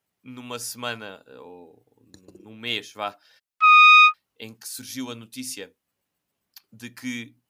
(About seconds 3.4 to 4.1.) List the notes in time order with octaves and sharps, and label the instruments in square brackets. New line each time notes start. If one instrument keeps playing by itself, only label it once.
[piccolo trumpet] D#6